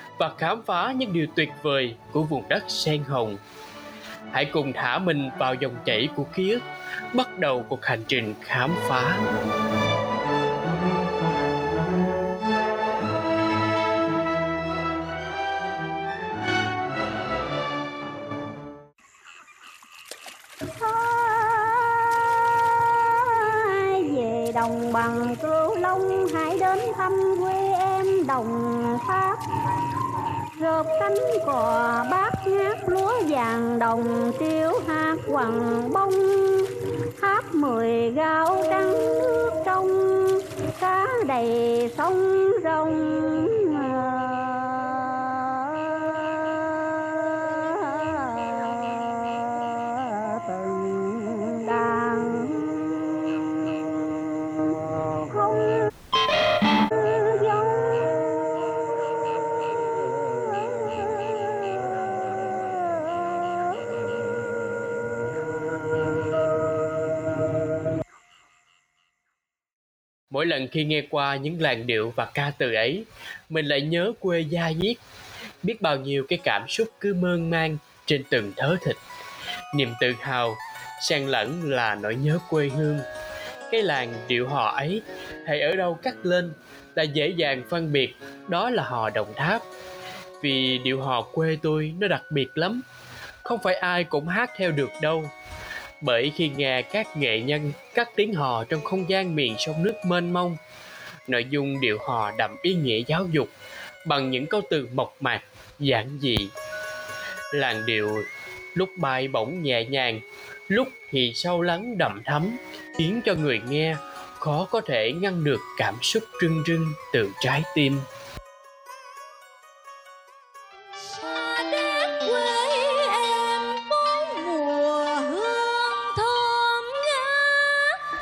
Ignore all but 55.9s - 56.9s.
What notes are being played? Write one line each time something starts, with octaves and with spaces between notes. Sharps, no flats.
A4 C6
D5 D#5 F5
G#3 A3 D4 A5